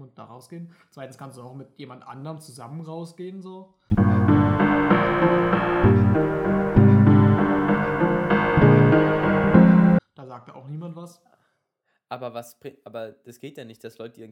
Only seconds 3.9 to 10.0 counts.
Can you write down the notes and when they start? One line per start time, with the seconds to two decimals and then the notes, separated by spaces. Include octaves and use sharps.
3.91 G#2
3.97 G#1 G2 A#2
4.28 D3
4.60 G#1
4.90 A#1
5.22 F3
5.53 A#1
5.83 G2 A#2 G3
6.15 D#3
6.45 G1
6.76 G#2 C3 G3
7.07 D3
7.38 G#1
7.68 G#1
8.00 F3
8.30 G#1
8.57 D#3
8.61 A#2 D3 G#3
8.92 D#3
9.23 G1
9.44 G3
9.54 F3 G#3 C4